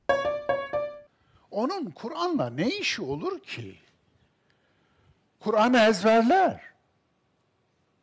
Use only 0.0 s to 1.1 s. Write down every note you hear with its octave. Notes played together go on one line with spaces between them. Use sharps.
C#5
D5
C#5
D5